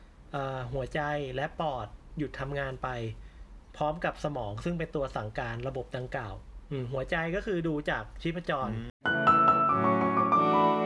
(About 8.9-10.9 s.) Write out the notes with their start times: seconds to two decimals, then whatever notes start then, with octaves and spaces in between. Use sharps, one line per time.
9.05 C#3 E3 A3 F#6
9.27 E6
9.48 E6
9.69 A2 F#3 C#4 D6
9.84 C#6
10.01 C#6
10.17 D6
10.32 E3 A3 D4 F#4 D6
10.53 B5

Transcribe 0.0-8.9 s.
เออหัวใจและปอดหยุดทำงานไปพร้อมกับสมองซึ่งเป็นตัวสั่งการระบบดังกล่าวอืมหัวใจก็คือดูจากชีพจร